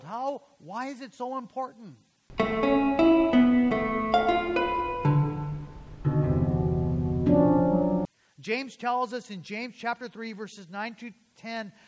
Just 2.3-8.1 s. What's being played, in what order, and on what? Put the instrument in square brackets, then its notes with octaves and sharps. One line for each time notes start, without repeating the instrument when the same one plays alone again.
[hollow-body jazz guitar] A3
C#4
E4
B3
A3
F5
F4
B4
D3
[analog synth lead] B2 [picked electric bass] D3 D#3
[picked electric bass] G1 E2 C3
[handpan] F3 C#4 D4
[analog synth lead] F#3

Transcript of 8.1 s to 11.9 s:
James tells us in James chapter 3, verses 9 to 10,